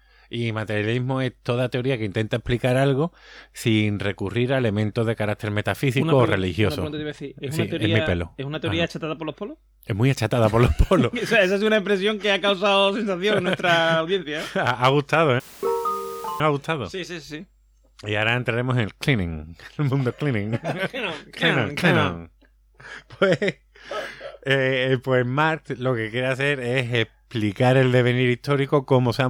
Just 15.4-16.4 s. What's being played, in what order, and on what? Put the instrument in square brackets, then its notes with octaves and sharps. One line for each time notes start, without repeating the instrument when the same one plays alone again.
[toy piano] G4 A#4 A#5
D#6
A5 C6